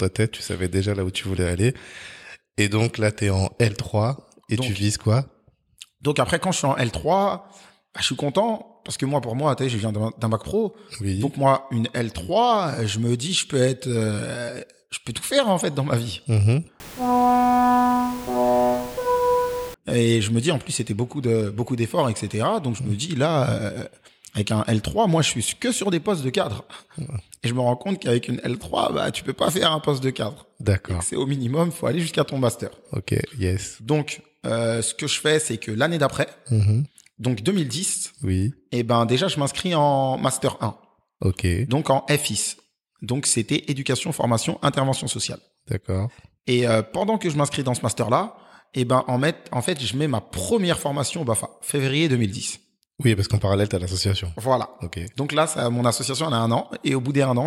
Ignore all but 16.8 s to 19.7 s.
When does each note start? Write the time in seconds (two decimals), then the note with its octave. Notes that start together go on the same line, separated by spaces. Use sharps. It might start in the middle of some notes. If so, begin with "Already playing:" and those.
17.00 B3
18.27 B2
18.98 B4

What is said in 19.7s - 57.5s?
Et je me dis, en plus, c'était beaucoup de beaucoup d'efforts, etc. Donc je me dis là, euh, avec un L3, moi, je suis que sur des postes de cadre. Et je me rends compte qu'avec une L3, bah, tu peux pas faire un poste de cadre. D'accord. C'est au minimum, faut aller jusqu'à ton master. Ok. Yes. Donc, euh, ce que je fais, c'est que l'année d'après, Mhm. donc 2010, Oui. et ben déjà, je m'inscris en master 1, Ok. donc en FIS. Donc c'était éducation, formation, intervention sociale. D'accord. Et euh, pendant que je m'inscris dans ce master-là, et ben en, met, en fait, je mets ma première formation au Bafa, février 2010. Oui, parce qu'en parallèle, t'as l'association. Voilà. Ok. Donc là, ça, mon association elle a un an, et au bout des un an,